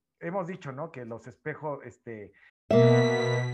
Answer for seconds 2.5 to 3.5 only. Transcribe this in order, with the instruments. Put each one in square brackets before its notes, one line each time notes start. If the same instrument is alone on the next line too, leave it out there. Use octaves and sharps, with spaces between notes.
[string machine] B2 B6 [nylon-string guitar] A#3 E5